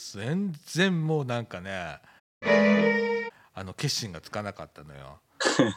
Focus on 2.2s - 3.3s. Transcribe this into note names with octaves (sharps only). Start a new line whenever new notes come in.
G#3 A3 A#4 B4 D5
A#4